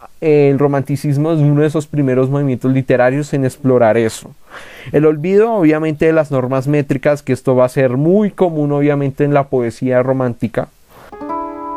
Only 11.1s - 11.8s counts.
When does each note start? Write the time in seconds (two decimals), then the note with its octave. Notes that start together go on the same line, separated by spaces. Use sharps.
11.12 G#4
11.21 D4
11.29 E4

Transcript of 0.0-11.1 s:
el romanticismo es uno de esos primeros movimientos literarios en explorar eso. El olvido, obviamente, de las normas métricas, que esto va a ser muy común, obviamente, en la poesía romántica.